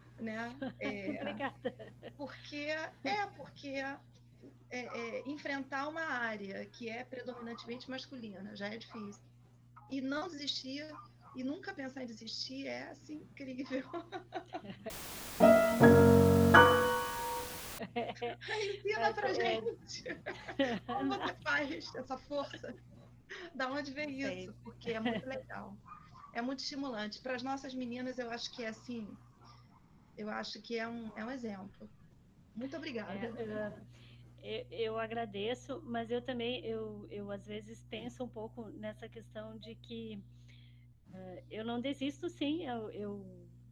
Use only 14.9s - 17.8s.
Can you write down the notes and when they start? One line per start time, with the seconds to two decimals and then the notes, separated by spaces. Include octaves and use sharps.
15.40 A#3 A#4 D#5 E5
15.80 F#1 F#2 A#3 A#4 G#6
16.54 B4 A#5 C#6 D6 F#6 G#6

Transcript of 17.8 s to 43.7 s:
Ensina é, pra é. gente como você faz essa força. Da onde vem isso? Porque é muito legal. É muito estimulante. Para as nossas meninas, eu acho que é assim. Eu acho que é um, é um exemplo. Muito obrigada. É, eu, eu agradeço, mas eu também, eu, eu às vezes penso um pouco nessa questão de que uh, eu não desisto, sim, eu, eu